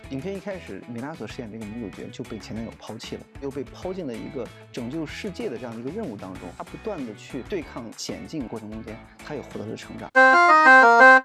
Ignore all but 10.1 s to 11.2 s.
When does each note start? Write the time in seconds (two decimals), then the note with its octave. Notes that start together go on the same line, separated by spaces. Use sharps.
10.16 C4 C5
10.33 F4 F5
10.48 D#4 D#5
10.65 C4 C5
10.82 A#3 A#4
11.00 C4 C5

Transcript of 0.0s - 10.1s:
影片一开始，米拉所饰演这个女主角就被前男友抛弃了，又被抛进了一个拯救世界的这样的一个任务当中。她不断的去对抗险境过程中间，她也获得了成长。